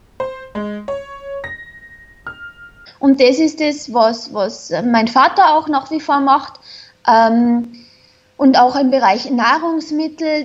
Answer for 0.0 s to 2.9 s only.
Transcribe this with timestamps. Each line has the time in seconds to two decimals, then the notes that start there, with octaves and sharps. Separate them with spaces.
0.20 C5
0.55 G#3
0.88 C#5
1.44 A#6
2.27 F6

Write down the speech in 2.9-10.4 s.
Und das ist das, was, was mein Vater auch nach wie vor macht. Ähm, und auch im Bereich Nahrungsmittel.